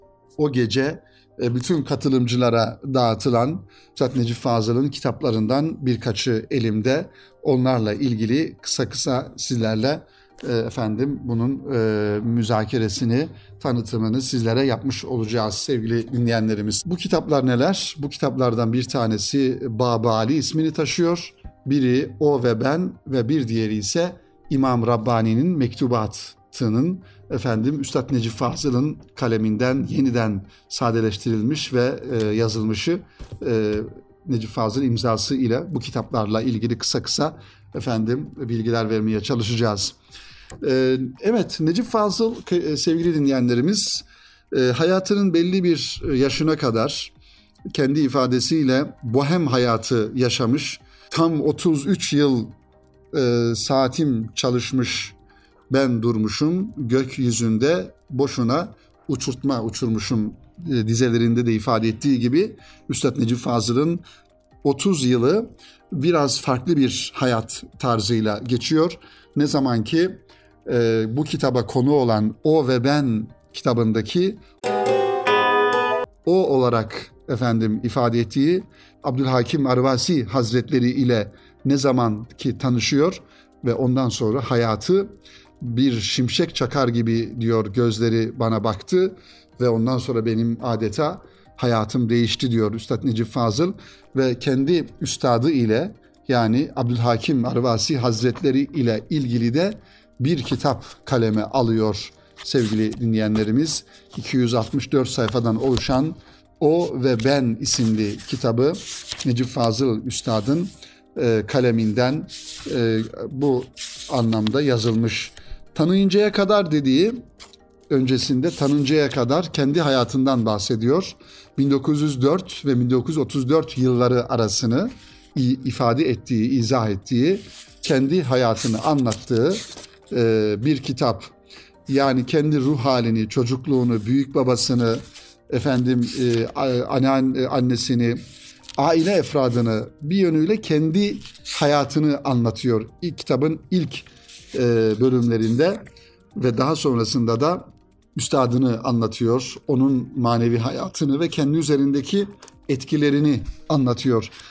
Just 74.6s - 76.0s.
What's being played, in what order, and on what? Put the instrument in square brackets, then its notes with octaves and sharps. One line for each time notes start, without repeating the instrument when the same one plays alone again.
[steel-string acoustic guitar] G#3 B3 [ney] G4
[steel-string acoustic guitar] C4 F#4
[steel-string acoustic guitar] G#2 [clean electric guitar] B3 [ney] G#4
[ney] G#4
[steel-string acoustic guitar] B4 [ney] A5
[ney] E5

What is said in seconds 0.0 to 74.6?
o gece bütün katılımcılara dağıtılan Üstad Necip Fazıl'ın kitaplarından birkaçı elimde. Onlarla ilgili kısa kısa sizlerle e, efendim bunun e, müzakeresini, tanıtımını sizlere yapmış olacağız sevgili dinleyenlerimiz. Bu kitaplar neler? Bu kitaplardan bir tanesi Baba Ali ismini taşıyor. Biri O ve Ben ve bir diğeri ise İmam Rabbani'nin Mektubat yaptığının efendim Üstad Necip Fazıl'ın kaleminden yeniden sadeleştirilmiş ve e, yazılmışı e, Necip Fazıl imzası ile bu kitaplarla ilgili kısa kısa efendim bilgiler vermeye çalışacağız. E, evet Necip Fazıl e, sevgili dinleyenlerimiz e, hayatının belli bir yaşına kadar kendi ifadesiyle bohem hayatı yaşamış. Tam 33 yıl e, saatim çalışmış ben durmuşum gökyüzünde boşuna uçurtma uçurmuşum e, dizelerinde de ifade ettiği gibi Üstad Necip Fazıl'ın 30 yılı biraz farklı bir hayat tarzıyla geçiyor. Ne zaman ki e, bu kitaba konu olan O ve Ben kitabındaki